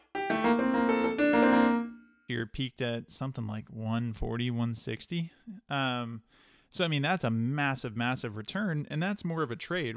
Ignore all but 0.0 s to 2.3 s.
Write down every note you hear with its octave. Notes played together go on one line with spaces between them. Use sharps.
G4
A3
A#3
C4
A#3
A4
A4
D4
A#3
C4
A#3